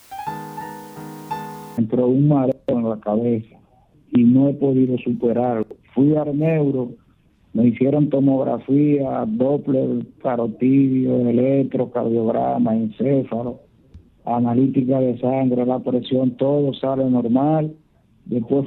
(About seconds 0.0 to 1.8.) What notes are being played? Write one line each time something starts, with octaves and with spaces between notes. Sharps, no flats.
G5
G#5
D#3 G#3 B3 A5
A5
D#3 G#3 B3 A#5
D#3 G#3 B3
D#3 G#3 B3 A5